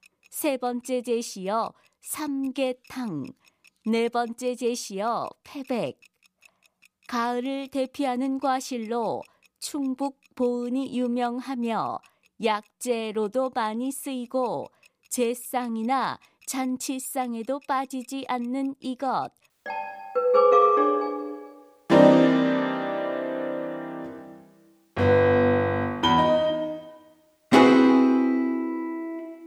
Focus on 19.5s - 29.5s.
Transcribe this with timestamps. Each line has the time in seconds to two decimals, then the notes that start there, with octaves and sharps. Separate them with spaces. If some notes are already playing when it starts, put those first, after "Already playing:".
19.66 D5 G5 A5
20.15 B4
20.34 G#4 B4 C5 G#5 D6
20.52 G#4 A#4 F5 C#6 D6
20.77 D4 G4 G#4 C#5 D5
21.01 G#5
21.90 E3 G3 A#3 C4 D4 D#4
24.97 G1 B3
26.03 E2 B5 G7
26.18 D#4
27.53 C4 E4 F#4 G#4 B4 C5